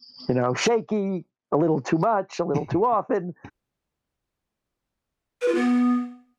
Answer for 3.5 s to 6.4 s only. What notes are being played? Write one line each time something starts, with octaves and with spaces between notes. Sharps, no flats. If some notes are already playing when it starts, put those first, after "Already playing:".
B4
F4
B3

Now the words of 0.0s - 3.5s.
you know, shaky, a little too much, a little too often.